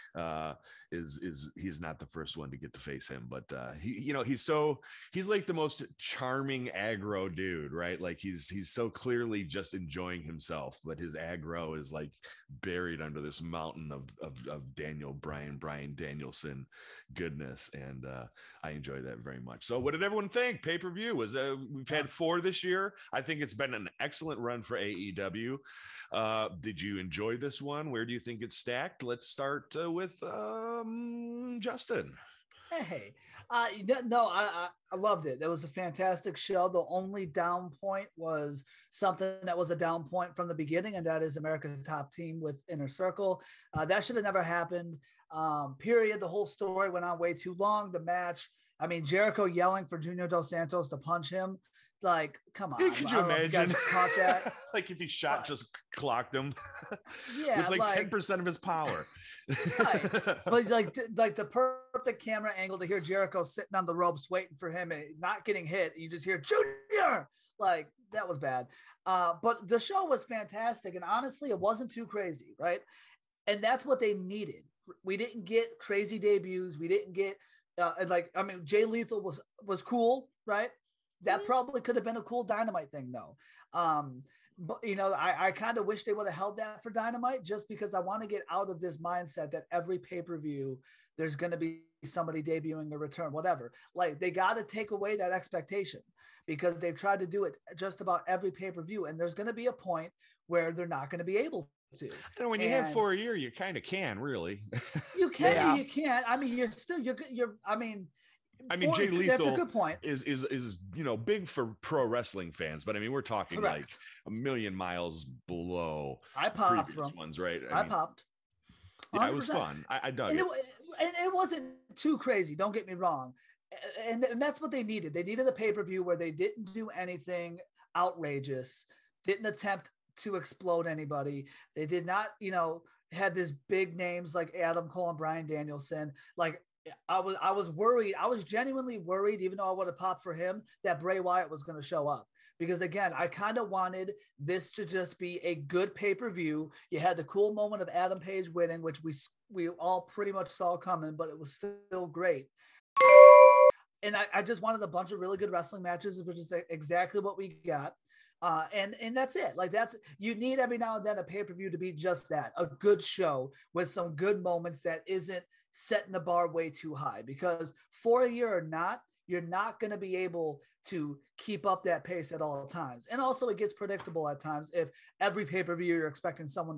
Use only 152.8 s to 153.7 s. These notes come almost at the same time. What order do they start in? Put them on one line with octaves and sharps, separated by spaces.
C#6 C5 B5 D5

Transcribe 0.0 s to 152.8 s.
uh, is is he's not the first one to get to face him, but uh, he you know he's so he's like the most charming aggro dude, right? Like he's he's so clearly just enjoying himself, but his aggro is like buried under this mountain of of, of Daniel Bryan Brian Danielson goodness, and uh, I enjoy that very much. So, what did everyone think? Pay per view was uh, we've had four this year. I think it's been an excellent run for AEW. Uh, did you enjoy this one? Where do you think it's stacked? Let's start uh, with um, Justin. Hey, uh, no, I, I loved it. It was a fantastic show. The only down point was something that was a down point from the beginning, and that is America's top team with Inner Circle. Uh, that should have never happened. Um, period. The whole story went on way too long. The match. I mean, Jericho yelling for Junior Dos Santos to punch him. Like, come on. Could you don't if imagine? caught that? like if he shot But- just clocked him. Yeah, it's like like- ten percent of his power. Right. but like like the perfect camera angle to hear Jericho sitting on the ropes waiting for him and not getting hit. You just hear Junior. Like that was bad. Uh, but the show was fantastic, and honestly, it wasn't too crazy, right? And that's what they needed. We didn't get crazy debuts. We didn't get uh, like I mean, Jay Lethal was was cool, right? That Mhm. probably could have been a cool dynamite thing, though. Um, but you know, I, I kind of wish they would have held that for Dynamite just because I want to get out of this mindset that every pay per view there's going to be somebody debuting a return, whatever. Like they got to take away that expectation because they've tried to do it just about every pay per view, and there's going to be a point where they're not going to be able to. And when you have And- four a year, you kind of can really. You can, Yeah. you can't. I mean, you're still you're you're. I mean, I mean, Jay That's a Lethal good point. is is is you know big for pro wrestling fans, but I mean we're talking like a million miles below I popped previous from. ones, right? I, mean, popped. Yeah, it was fun. I, I dug and it. it, and it wasn't too crazy. Don't get me wrong. And, and that's what they needed. They needed a pay per view where they didn't do anything outrageous, didn't attempt to explode anybody. They did not, you know, had this big names like Adam Cole and Brian Danielson. Like I was, I was worried. I was genuinely worried, even though I would have popped for him, that Bray Wyatt was going to show up. Because again, I kind of wanted this to just be a good pay per view. You had the cool moment of Adam Page winning, which we we all pretty much saw coming, but it was still great.